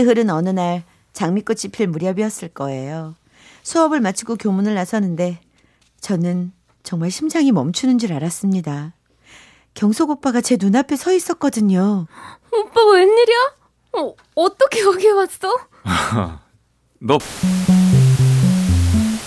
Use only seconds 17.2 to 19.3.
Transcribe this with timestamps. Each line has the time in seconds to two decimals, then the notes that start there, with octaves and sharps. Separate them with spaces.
17.43 F#3
17.68 F#3
17.93 C3
18.19 C3
18.43 F#3
18.68 F2
18.94 A3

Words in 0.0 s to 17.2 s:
흐른 어느 날 장미꽃이 필 무렵이었을 거예요. 수업을 마치고 교문을 나서는데 저는 정말 심장이 멈추는 줄 알았습니다. 경석 오빠가 제 눈앞에 서 있었거든요. 오빠 웬일이야? 어, 어떻게 여기 왔어? 너